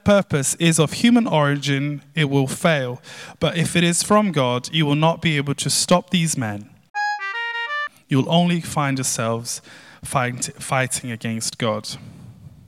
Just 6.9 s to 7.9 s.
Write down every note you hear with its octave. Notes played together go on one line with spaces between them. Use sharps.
G#5
G4
A#4
A#4
D5